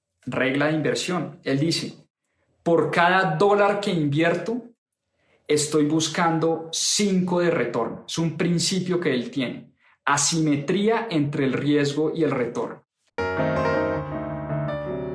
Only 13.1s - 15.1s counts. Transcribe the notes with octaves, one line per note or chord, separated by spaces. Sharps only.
F#2 A#4
D#3 A3 C4 D#4
F#2 C5
A#4
D#3 A3 C4 D#4 C5
D2
D3 A3 D#4
D2
D3 A3 D#4
D2 D5
C3 F#3